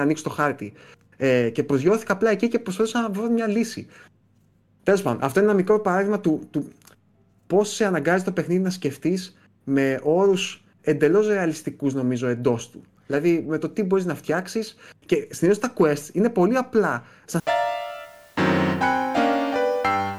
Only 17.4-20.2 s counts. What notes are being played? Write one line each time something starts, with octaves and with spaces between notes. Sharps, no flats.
D5 E5 F5 A#5 A6
F#2 A2 D#3 F#3 C4
C4 G5 G#5 B5 F#6 C#7
A#3 C#4 D4 D#5 F5 G5
B4 D5 G5
G2 G5 E6 C7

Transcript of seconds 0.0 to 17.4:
ανοίξω το χάρτη. Ε, και προσγειώθηκα απλά εκεί και προσπαθούσα να βρω μια λύση. Τέλος πάντων, αυτό είναι ένα μικρό παράδειγμα του, του πώς σε αναγκάζει το παιχνίδι να σκεφτείς με όρους εντελώς ρεαλιστικούς, νομίζω, εντός του. Δηλαδή με το τι μπορείς να φτιάξεις και συνήθως τα quests είναι πολύ απλά σαν